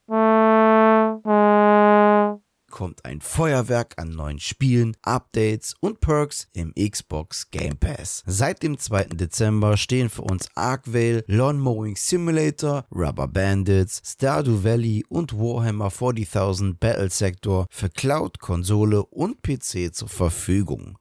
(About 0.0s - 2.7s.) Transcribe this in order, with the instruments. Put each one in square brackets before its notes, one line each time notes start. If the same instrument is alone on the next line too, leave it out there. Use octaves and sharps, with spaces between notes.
[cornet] A3
G#3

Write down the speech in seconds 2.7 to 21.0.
kommt ein Feuerwerk an neuen Spielen, Updates und Perks im Xbox Game Pass. Seit dem 2. Dezember stehen für uns Arcvale, Lawn Mowing Simulator, Rubber Bandits, Stardew Valley und Warhammer 40.000 Battle Sector für Cloud, Konsole und PC zur Verfügung.